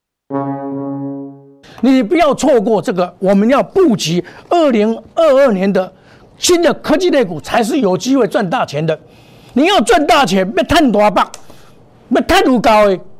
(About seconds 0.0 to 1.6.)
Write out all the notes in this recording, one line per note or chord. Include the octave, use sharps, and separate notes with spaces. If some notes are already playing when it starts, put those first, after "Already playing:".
C#3
C#3